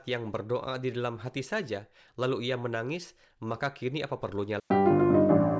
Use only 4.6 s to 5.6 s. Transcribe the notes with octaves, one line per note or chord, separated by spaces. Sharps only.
G2 G4
G1 F4
F4
G2 D#4
A1 D4